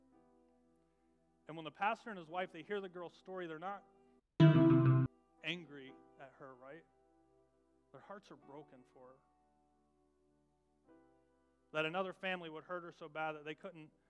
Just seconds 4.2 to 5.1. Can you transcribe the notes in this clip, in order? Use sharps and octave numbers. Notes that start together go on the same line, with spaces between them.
D#3 E4
C3
C3
C3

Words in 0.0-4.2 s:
And when the pastor and his wife they hear the girl's story, they're not